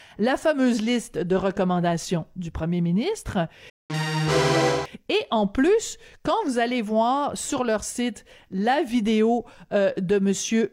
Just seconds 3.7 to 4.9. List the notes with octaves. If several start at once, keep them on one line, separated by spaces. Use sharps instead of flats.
D#3 A#5
D#2 C#3 E4 G4 B4 C6